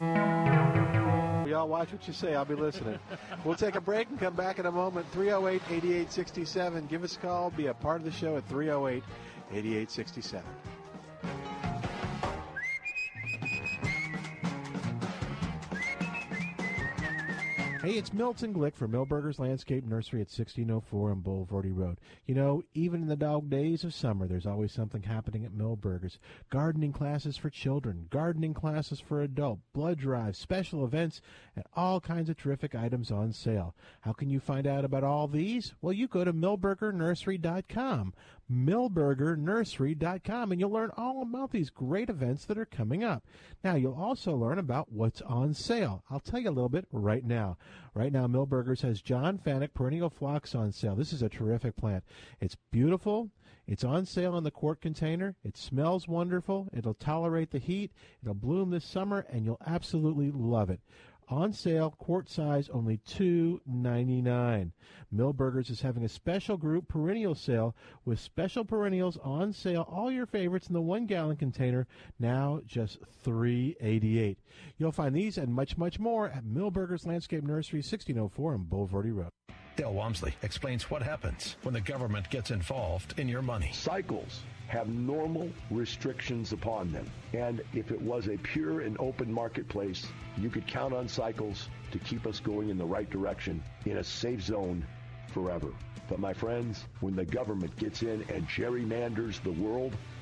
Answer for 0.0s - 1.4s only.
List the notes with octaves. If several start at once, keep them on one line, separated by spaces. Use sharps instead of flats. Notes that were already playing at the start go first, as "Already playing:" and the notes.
Already playing: E3
G#3
C#3
D#3
C#3
A2
A2
G#2 E3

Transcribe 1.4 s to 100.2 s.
Y'all watch what you say. I'll be listening. we'll take a break and come back in a moment. 308 8867. Give us a call. Be a part of the show at 308 8867. Hey, it's Milton Glick from Milberger's Landscape Nursery at 1604 on Bulverde Road. You know, even in the dog days of summer, there's always something happening at Milberger's. Gardening classes for children, gardening classes for adult, blood drives, special events, and all kinds of terrific items on sale. How can you find out about all these? Well, you go to milbergernursery.com, milbergernursery.com, and you'll learn all about these great events that are coming up. Now, you'll also learn about what's on sale. I'll tell you a little bit right now. Right now, Milberger's has John Fanick perennial phlox on sale. This is a terrific plant. It's beautiful. It's on sale in the quart container. It smells wonderful. It'll tolerate the heat. It'll bloom this summer, and you'll absolutely love it. On sale, quart size, only two ninety nine. Milberger's is having a special group perennial sale with special perennials on sale. All your favorites in the one gallon container, now just three eighty eight. You'll find these and much, much more at Milberger's Landscape Nursery, sixteen oh four on Bulverde Road. Dale Walmsley explains what happens when the government gets involved in your money. Cycles have normal restrictions upon them. And if it was a pure and open marketplace, you could count on cycles to keep us going in the right direction in a safe zone forever. But my friends, when the government gets in and gerrymanders the world,